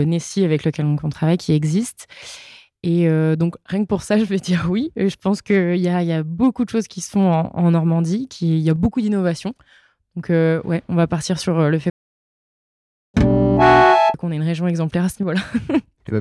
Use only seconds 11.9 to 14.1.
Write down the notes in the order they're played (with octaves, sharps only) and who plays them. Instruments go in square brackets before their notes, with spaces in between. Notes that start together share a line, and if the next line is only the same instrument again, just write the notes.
[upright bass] B1 D4 [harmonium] G3
[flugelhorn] F#4 [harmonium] E5 G#5 A5